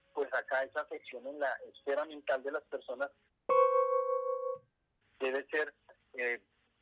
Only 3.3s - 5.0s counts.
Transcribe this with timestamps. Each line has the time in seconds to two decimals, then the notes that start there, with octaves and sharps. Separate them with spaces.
3.49 B4 C5 C#6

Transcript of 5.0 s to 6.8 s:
debe ser eh,